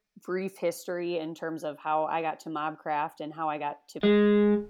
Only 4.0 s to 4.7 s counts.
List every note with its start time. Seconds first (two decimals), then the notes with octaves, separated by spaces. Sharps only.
4.03 G#3